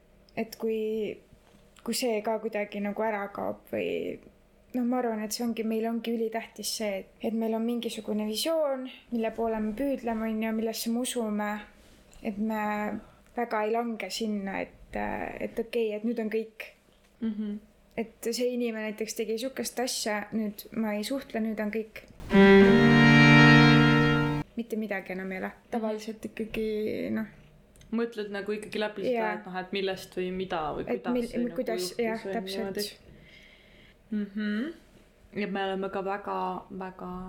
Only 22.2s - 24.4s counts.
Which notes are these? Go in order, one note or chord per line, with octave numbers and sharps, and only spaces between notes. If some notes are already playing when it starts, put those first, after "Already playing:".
G3
D3 A#3 A#4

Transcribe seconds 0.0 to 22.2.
et kui, kui see ka kuidagi nagu ära kaob või noh, ma arvan, et see ongi, meil ongi ülitähtis see, et, et meil on mingisugune visioon, mille poole me püüdleme, on ju, millesse me usume. et me väga ei lange sinna, et, et okei okay,, et nüüd on kõik mm. -hmm. et see inimene näiteks tegi sihukest asja, nüüd ma ei suhtle, nüüd on kõik